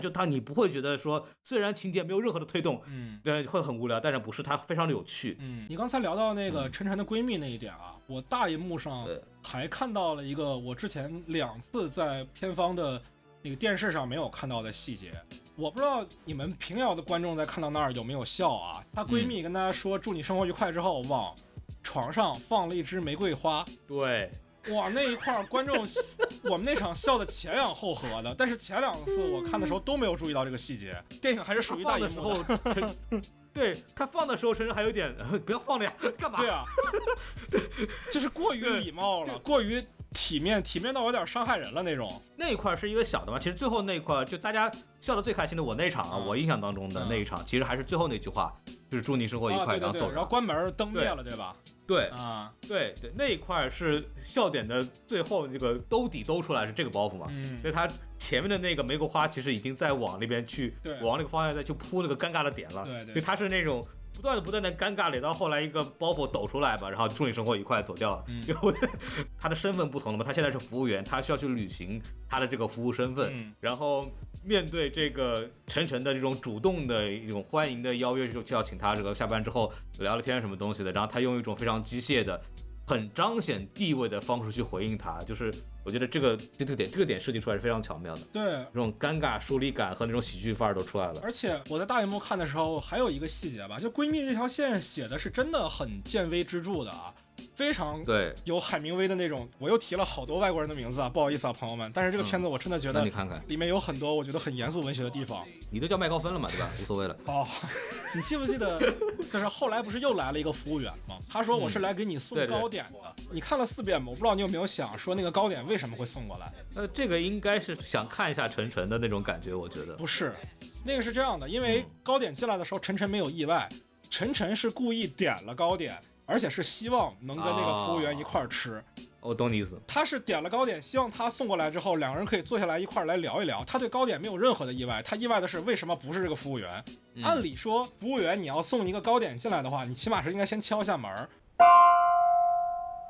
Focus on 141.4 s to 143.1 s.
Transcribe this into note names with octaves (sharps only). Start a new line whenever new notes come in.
F5 F#5 C6 D6 E6